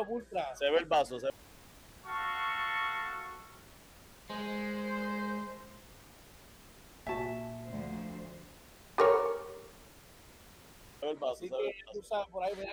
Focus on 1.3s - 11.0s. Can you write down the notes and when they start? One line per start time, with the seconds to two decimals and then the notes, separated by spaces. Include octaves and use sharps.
2.06 F#4 A4 F5 A5 C#6
4.30 G#3 C5
7.07 A#2 F#4 E5 G#5 A5
7.68 D2 F3 C5
8.98 G4 A#4 C#5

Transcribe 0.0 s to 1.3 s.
Ultra. Se ve el vaso, se